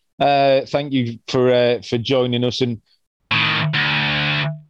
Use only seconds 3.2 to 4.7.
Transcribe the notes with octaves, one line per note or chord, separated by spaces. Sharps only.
A2 D#3
D2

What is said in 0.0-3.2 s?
Uh, thank you for uh, for joining us and